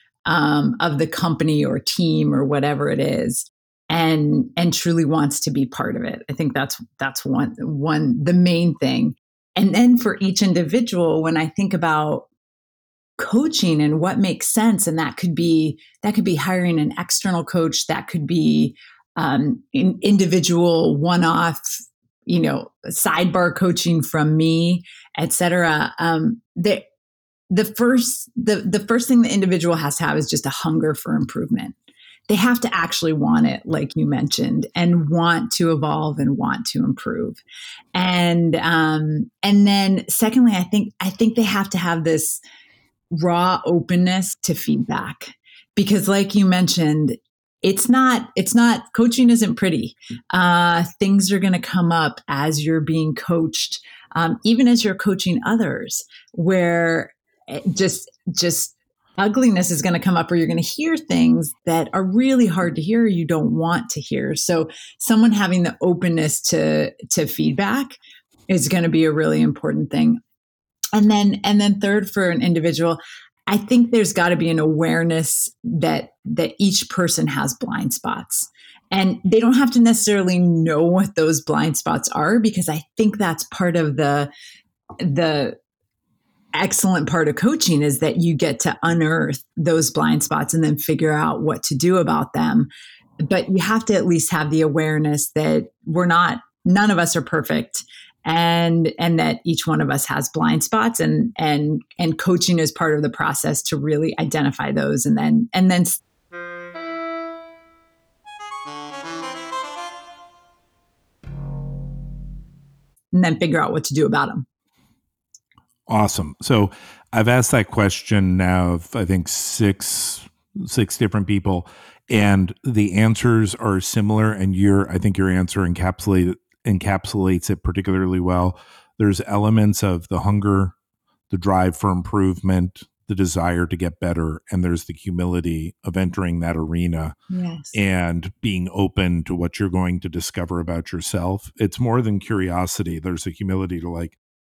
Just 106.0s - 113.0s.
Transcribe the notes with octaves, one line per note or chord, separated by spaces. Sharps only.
F3
E4
G#5
G#4
C#6
D3
C#4
E3
C4
E4
C5
D4
F4
F#1 F3